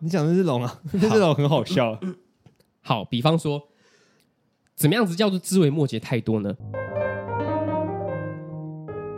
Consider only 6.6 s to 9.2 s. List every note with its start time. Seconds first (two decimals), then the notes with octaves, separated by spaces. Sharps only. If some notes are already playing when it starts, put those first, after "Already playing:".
Already playing: G#1
6.74 C5
6.88 G2
6.96 D5
7.01 C5
7.28 G#1 A#4
7.40 D4
7.48 D#4
7.68 F3 D#4
7.88 G4
8.00 D5
8.08 D#3 C5
8.48 D#3
8.88 G1 G#4